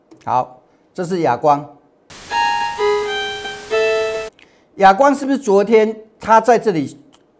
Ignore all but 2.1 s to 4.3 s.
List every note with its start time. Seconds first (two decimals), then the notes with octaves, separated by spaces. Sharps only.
2.30 G#5 A#5
2.78 G#4 B5
3.07 G5
3.70 A4 E5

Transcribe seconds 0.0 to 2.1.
好，这是亚光，